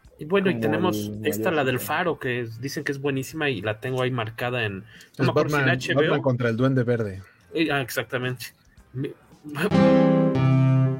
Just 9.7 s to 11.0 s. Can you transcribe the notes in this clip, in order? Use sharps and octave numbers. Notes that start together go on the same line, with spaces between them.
E3 G3 G#3 C4
C3